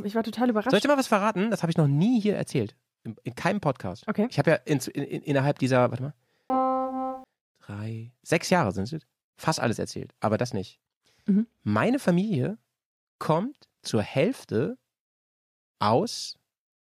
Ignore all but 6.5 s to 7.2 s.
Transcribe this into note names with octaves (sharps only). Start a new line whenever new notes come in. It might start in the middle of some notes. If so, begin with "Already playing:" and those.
Already playing: C4
C4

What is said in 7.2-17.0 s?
drei, sechs Jahre sind es, fast alles erzählt, aber das nicht. Mhm. Meine Familie kommt zur Hälfte aus